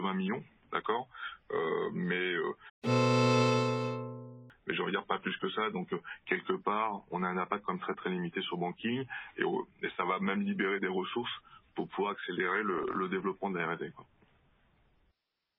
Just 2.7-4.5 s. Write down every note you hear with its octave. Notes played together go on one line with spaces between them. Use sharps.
B2 A4 C5